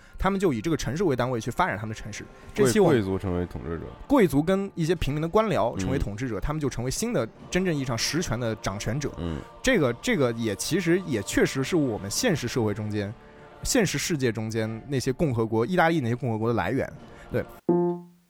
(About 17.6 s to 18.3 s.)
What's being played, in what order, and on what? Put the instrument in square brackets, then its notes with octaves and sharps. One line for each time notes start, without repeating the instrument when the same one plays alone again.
[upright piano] F3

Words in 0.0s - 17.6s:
他们就以这个城市为单位去发展他们的城市。这贵期贵族成为统治者，贵族跟一些平民的官僚成为嗯统治者，他们就成为新的真正意义上实权的掌权者。嗯这个这个也其实也确实是我们现实社会中间、现实世界中间那些共和国、意大利那些共和国的来源。对，